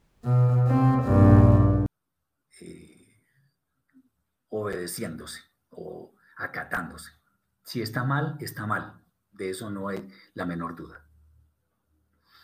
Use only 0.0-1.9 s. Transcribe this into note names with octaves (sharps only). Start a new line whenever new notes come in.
B2
C3 C4
A#1 G2